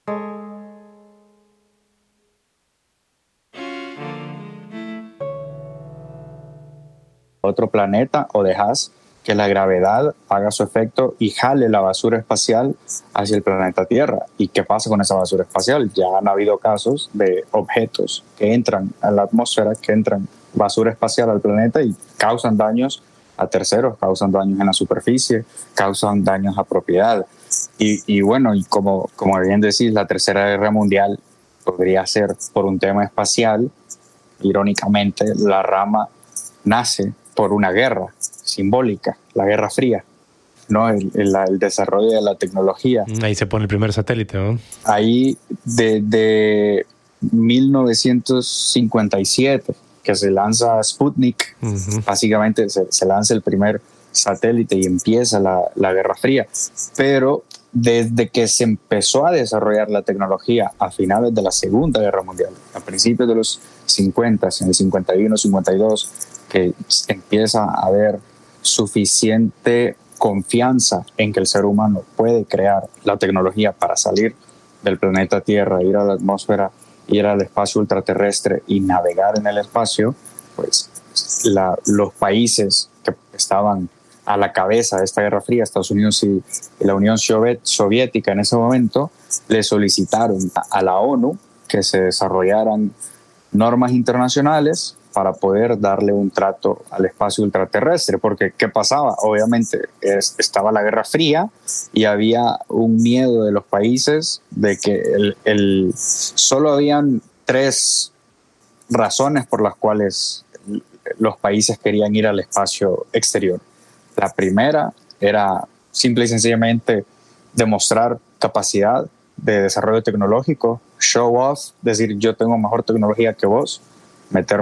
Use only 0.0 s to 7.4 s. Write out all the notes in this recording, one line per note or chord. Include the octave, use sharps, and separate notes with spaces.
G#3 A4 C#5
C#4 F4 F#4
D3 F3 A#3
G#3
A3 E4
B1 D3 E3 C#5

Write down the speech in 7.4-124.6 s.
otro planeta o dejas que la gravedad haga su efecto y jale la basura espacial hacia el planeta Tierra. ¿Y qué pasa con esa basura espacial? Ya han habido casos de objetos que entran a la atmósfera, que entran basura espacial al planeta y causan daños a terceros, causan daños en la superficie, causan daños a propiedad. Y, y, bueno, y como, como bien decís, la Tercera Guerra Mundial podría ser por un tema espacial. Irónicamente, la rama nace por una guerra simbólica, la Guerra Fría. ¿no? El, el, desarrollo de la tecnología. Ahí se pone el primer satélite, ¿no? Ahí desde de 1957 que se lanza Sputnik, básicamente se, lanza el primer satélite y empieza la, la, Guerra Fría. Pero desde que se empezó a desarrollar la tecnología a finales de la Segunda Guerra Mundial, a principios de los 50, en el 51, 52, que empieza a haber suficiente confianza en que el ser humano puede crear la tecnología para salir del planeta Tierra, ir a la atmósfera ir al espacio ultraterrestre y navegar en el espacio, pues los países que estaban a la cabeza de esta Guerra Fría, Estados Unidos y, la Unión Soviética en ese momento, le solicitaron a la ONU que se desarrollaran normas internacionales para poder darle un trato al espacio ultraterrestre, porque ¿qué pasaba? Obviamente estaba la Guerra Fría y había un miedo de los países de que el, solo habían tres razones por las cuales los países querían ir al espacio exterior. La primera era simple y sencillamente demostrar capacidad de desarrollo tecnológico, show off, decir yo tengo mejor tecnología que vos meter